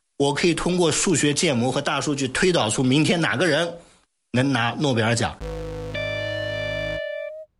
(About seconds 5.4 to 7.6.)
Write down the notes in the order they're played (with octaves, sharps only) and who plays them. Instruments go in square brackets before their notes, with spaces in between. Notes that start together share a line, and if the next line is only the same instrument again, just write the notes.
[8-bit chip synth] G#1 [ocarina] B4
[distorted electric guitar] D5 [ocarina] D#5